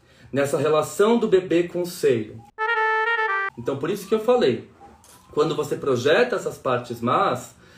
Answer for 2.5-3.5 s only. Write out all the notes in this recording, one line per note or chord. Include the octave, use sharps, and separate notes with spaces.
A4
A#4
A4
A#4
A4
G4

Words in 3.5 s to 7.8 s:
Então, por isso que eu falei, quando você projeta essas partes más,